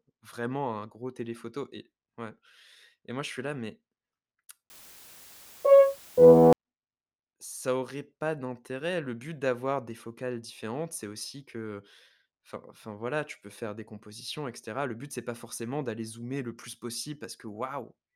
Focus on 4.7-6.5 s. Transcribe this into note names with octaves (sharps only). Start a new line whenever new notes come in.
C#5
E2 E3 B3 B4